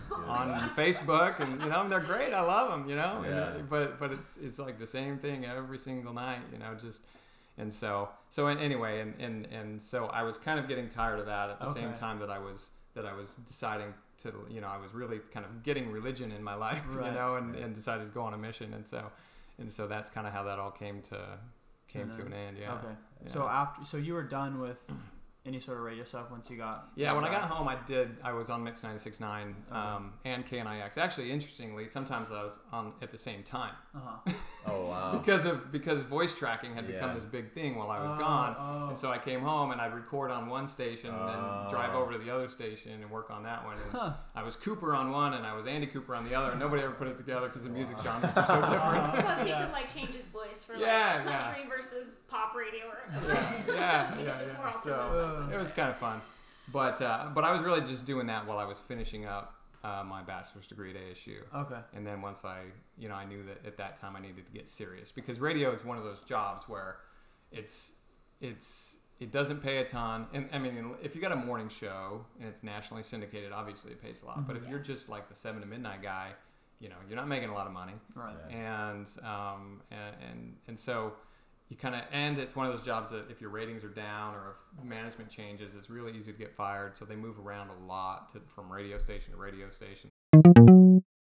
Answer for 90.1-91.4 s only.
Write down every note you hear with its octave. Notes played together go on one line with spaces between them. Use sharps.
D#3
F3
A#2
F#3